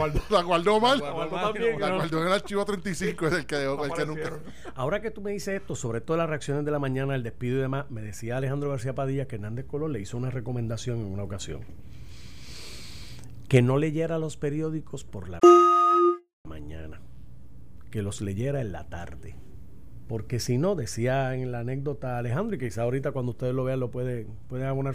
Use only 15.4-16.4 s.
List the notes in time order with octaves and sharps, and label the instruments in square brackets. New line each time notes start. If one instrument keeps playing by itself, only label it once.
[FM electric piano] F4 [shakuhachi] D#6